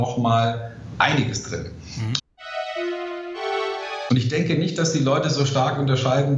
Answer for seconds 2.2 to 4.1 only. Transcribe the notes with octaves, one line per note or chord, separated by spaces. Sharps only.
D#5 E5 F#5
F4
G4 A4 E5 F#5 G5 C#6
D5 G#5 D#6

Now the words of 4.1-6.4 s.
Und ich denke nicht, dass die Leute so stark unterscheiden